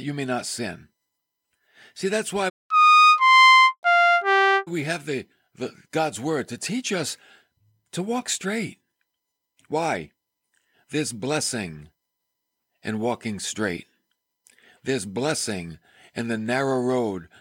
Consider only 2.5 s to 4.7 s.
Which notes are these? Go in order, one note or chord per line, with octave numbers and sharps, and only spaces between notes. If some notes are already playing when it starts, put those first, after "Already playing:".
D#6
C6
F5
G4